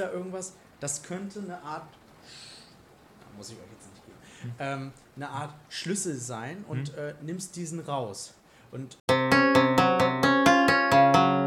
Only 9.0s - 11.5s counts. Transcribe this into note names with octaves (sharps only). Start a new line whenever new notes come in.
C3
C#4
C3
F#3
C3
C#4
F4
C#4
C#3
F#3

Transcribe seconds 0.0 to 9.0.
da irgendwas, das könnte eine Art, muss ich euch jetzt nicht geben, ähm, eine Art Schlüssel sein und äh, nimmst diesen raus. Und